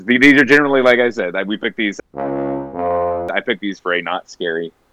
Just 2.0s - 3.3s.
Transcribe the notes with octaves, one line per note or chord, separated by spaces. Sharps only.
C#2
F2